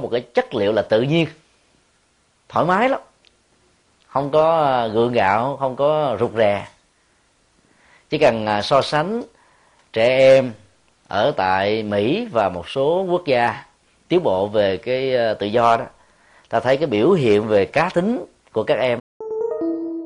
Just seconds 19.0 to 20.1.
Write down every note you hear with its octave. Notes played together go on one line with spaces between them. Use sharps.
A4
A4
A#4
D#5
E4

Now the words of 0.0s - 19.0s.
một cái chất liệu là tự nhiên thoải mái lắm. Không có à, gượng gạo, không có rụt rè. Chỉ cần à, so sánh trẻ em ở tại mỹ và một số quốc gia tiến bộ về cái à, tự do đó, ta thấy cái biểu hiện về cá tính của các em